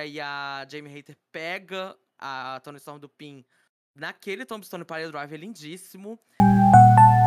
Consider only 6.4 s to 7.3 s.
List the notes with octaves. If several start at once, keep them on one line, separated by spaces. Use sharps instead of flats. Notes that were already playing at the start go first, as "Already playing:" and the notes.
Already playing: A#2 G3 G5 G#5
A#2 F#5
A5